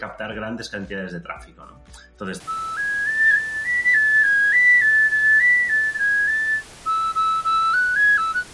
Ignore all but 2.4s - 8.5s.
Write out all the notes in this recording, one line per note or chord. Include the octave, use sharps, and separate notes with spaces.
E6
G#6
A6
G#6
A6
B6
B6
A6
G#6
B6
A6
A6
B6
A6
A6
G#6
A6
E6
E6
E6
F#6
G#6
E6
F#6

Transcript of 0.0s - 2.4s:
captar grandes cantidades de tráfico, ¿no? Entonces